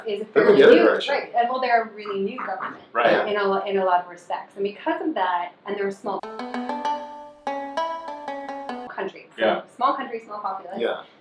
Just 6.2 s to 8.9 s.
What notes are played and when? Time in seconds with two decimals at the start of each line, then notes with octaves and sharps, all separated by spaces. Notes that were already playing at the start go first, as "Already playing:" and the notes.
6.23 A3
6.39 B3
6.54 B3
6.69 D4
6.85 D4
7.47 C#4
7.77 E4
8.08 D4
8.28 C#4
8.49 C#4
8.69 B3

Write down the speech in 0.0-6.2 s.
is, is a They're fairly new, direction. right? And well, they're a really new government, Right. In a in a lot of respects, and because of that, and they're a small